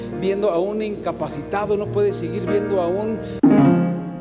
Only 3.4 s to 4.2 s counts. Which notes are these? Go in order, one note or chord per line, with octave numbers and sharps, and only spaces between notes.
D#3
G#3
C#3
F3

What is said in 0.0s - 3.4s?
viendo a un incapacitado, no puede seguir viendo a un